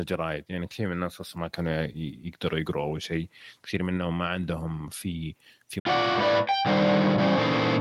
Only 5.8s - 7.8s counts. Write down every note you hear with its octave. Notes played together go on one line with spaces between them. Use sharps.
F4 F#4 D5 F#5
A2 A3 B4 D5
G5
D3 D#3 G3 C5
E3 G3 C#4 C5
A#2 E3 C#4 D#4 A4 C5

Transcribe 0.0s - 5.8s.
الجرايد يعني كثير من الناس أصلا ما كانوا يقدروا يقروا أول شيء. كثير منهم ما عندهم في في